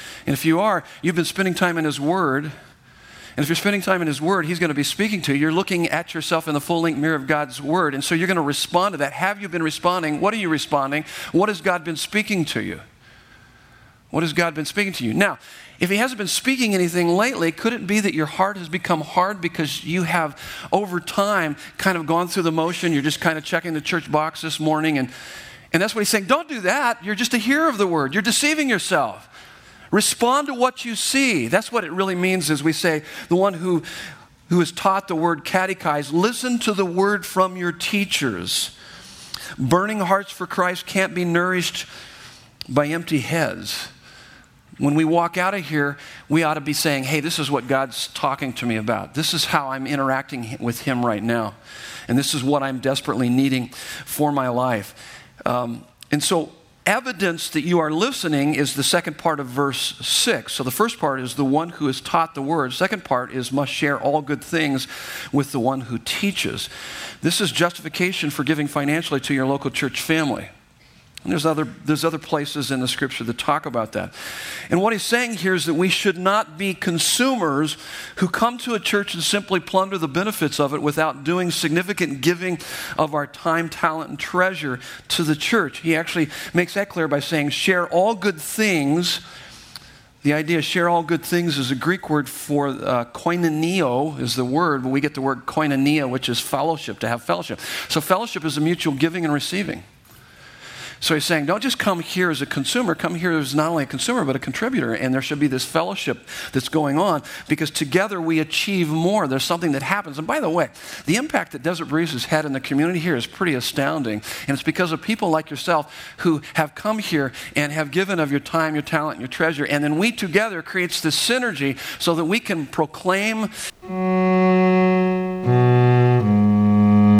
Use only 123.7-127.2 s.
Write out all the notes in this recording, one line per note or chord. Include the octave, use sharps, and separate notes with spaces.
F#3
B2
G#2